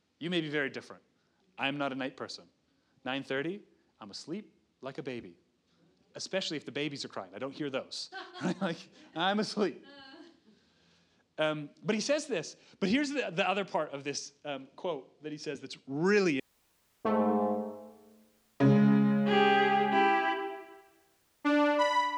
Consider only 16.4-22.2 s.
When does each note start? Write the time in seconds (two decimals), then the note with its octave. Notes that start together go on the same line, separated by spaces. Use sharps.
17.05 G#2 A3
18.60 C#3 G#3
19.26 G4 G#4
19.92 E4 G4
21.44 D4
21.78 B5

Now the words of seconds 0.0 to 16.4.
you may be very different. I am not a night person. 9:30, I'm asleep like a baby. Especially if the babies are crying. I don't hear those. like, I'm asleep. Um, but he says this. But here's the, the other part of this um, quote that he says that's really